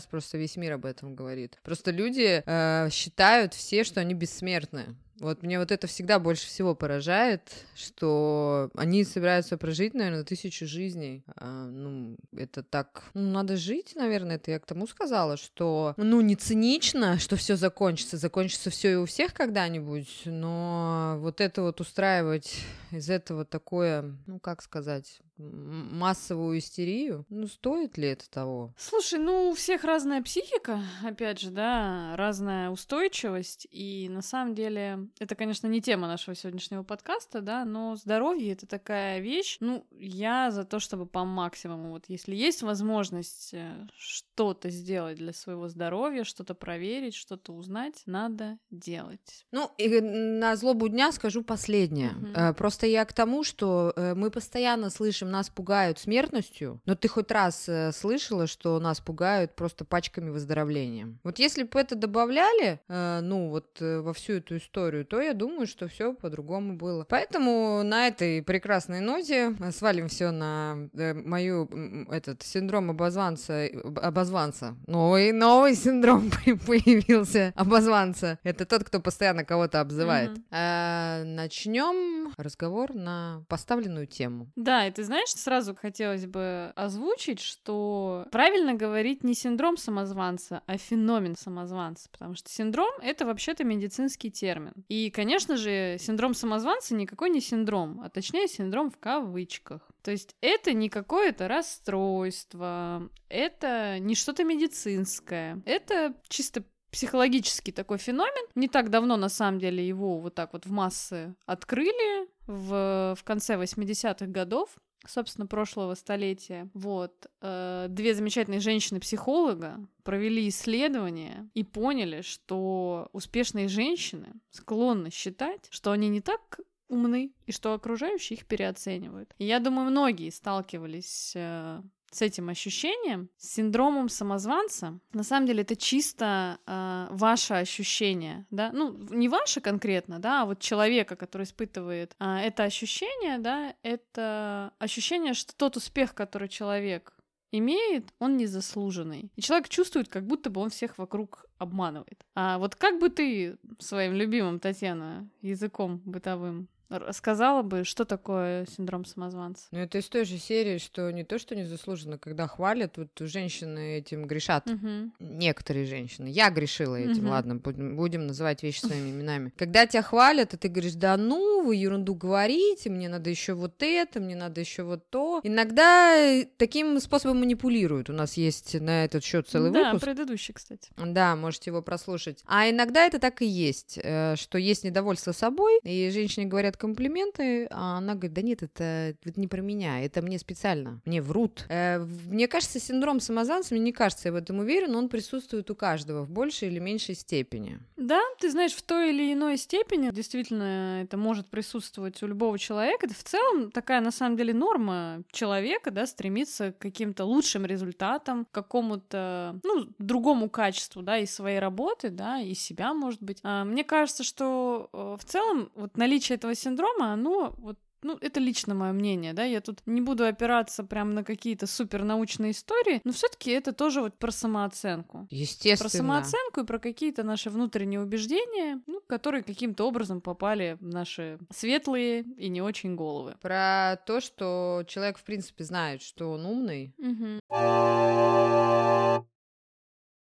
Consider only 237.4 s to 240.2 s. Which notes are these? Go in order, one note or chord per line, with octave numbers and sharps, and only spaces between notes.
A#2 F4 G4 D5 G#5 A5